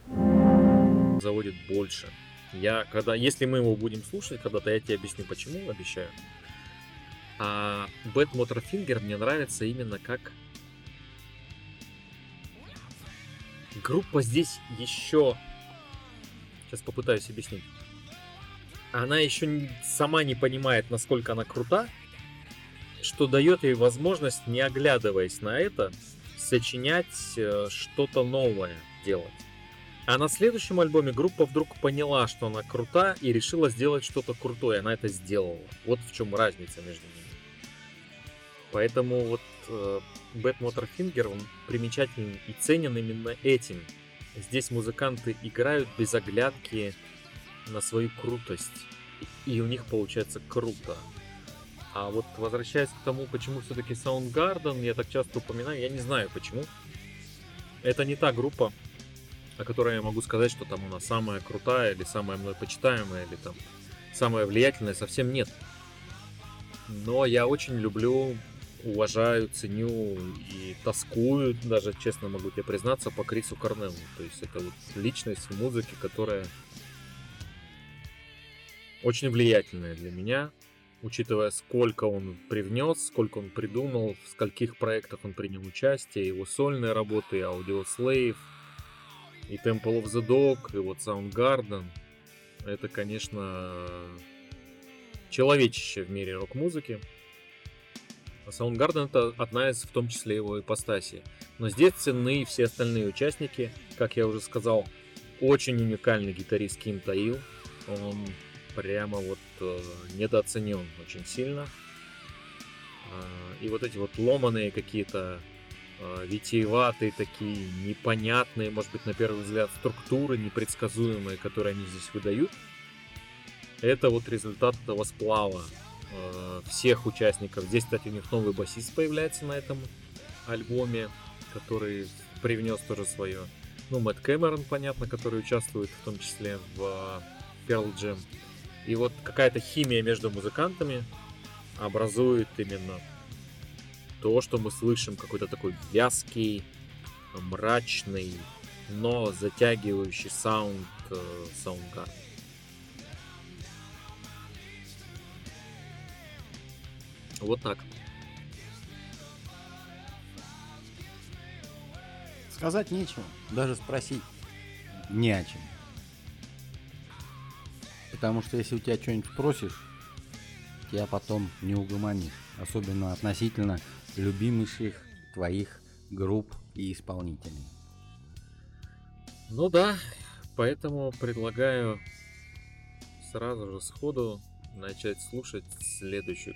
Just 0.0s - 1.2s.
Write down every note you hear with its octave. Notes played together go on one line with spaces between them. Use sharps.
E2 A#2 F3 G3 G#3 C4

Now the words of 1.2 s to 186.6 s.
заводит больше. Я, когда, если мы его будем слушать когда-то, я тебе объясню почему, обещаю. А Bad Motor Finger мне нравится именно как группа здесь еще... Сейчас попытаюсь объяснить. Она еще сама не понимает, насколько она крута, что дает ей возможность, не оглядываясь на это, сочинять э, что-то новое делать. А на следующем альбоме группа вдруг поняла, что она крута и решила сделать что-то крутое. Она это сделала. Вот в чем разница между ними. Поэтому вот Bad Motorfinger, он примечателен и ценен именно этим. Здесь музыканты играют без оглядки на свою крутость. И у них получается круто. А вот возвращаясь к тому, почему все-таки Soundgarden, я так часто упоминаю, я не знаю почему. Это не та группа, о которой я могу сказать, что там она самая крутая, или самая мной почитаемая, или там самая влиятельная, совсем нет. Но я очень люблю, уважаю, ценю и тоскую, даже честно могу тебе признаться, по Крису Корнеллу. То есть это вот личность в музыке, которая очень влиятельная для меня, учитывая, сколько он привнес, сколько он придумал, в скольких проектах он принял участие, его сольные работы, Audio Slave, и Temple of the Dog, и вот Soundgarden. Это, конечно, человечище в мире рок-музыки. А Soundgarden это одна из, в том числе, его ипостаси. Но здесь ценны все остальные участники. Как я уже сказал, очень уникальный гитарист Ким Таил. Он прямо вот э, недооценен очень сильно. Э, и вот эти вот ломаные какие-то э, витиеватые такие, непонятные, может быть, на первый взгляд, структуры непредсказуемые, которые они здесь выдают. Это вот результат этого сплава э, всех участников. Здесь, кстати, у них новый басист появляется на этом альбоме, который привнес тоже свое. Ну, Мэтт Кэмерон, понятно, который участвует в том числе в Pearl Jam. И вот какая-то химия между музыкантами образует именно то, что мы слышим, какой-то такой вязкий, мрачный, но затягивающий саунд э. Вот так. Сказать нечего, даже спросить не о чем. Потому что если у тебя что-нибудь спросишь, тебя потом не угомонишь. Особенно относительно любимейших твоих групп и исполнителей. Ну да, поэтому предлагаю сразу же сходу начать слушать следующую